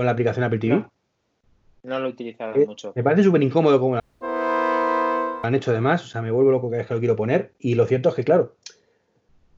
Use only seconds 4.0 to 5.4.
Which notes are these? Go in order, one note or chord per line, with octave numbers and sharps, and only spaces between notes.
B3 E4 A#4 C5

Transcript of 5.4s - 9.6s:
han hecho además, o sea, me vuelvo loco cada vez que lo quiero poner. Y lo cierto es que, claro,